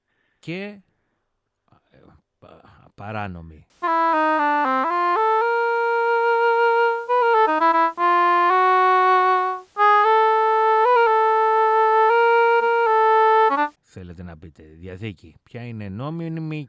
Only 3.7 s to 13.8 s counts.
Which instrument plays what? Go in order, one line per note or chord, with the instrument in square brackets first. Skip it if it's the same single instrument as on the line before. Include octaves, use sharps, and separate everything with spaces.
[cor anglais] F4
E4
D#4
D4
C4
E4
F4
A4
A#4
B4
A#4
A4
D#4
E4
E4
F4
F#4
G#4
A4
B4
A#4
A4
A#4
A#4
A4
C#4
D4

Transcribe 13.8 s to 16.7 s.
θέλετε να πείτε διαθήκη. Ποια είναι νόμιμη